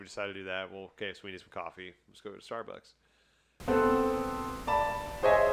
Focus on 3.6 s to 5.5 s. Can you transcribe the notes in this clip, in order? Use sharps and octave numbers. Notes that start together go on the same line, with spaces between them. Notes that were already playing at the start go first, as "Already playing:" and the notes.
B3 C4 A4
D5 A5 B5
G#4 C5 C#5 D#5 E5 G#5